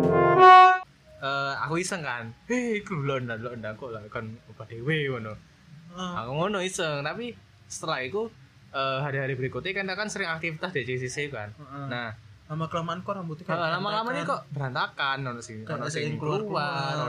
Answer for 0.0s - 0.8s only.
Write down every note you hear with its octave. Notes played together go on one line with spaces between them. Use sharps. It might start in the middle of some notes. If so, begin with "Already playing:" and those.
Already playing: F2 C3 D#3
F4
F#4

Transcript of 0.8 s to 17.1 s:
eh, aku iseng kan. Hei iku londa londa kok lah kan ubah dewe ngono. Ah, aku ngono iseng tapi setelah itu eh, hari-hari berikutnya kan kan sering aktivitas di JCC kan ah. nah lama kelamaan kok rambutnya Nah, lama-lama ini berantakan. kok berantakan ono sing ono sing keluar, keluar-keluar.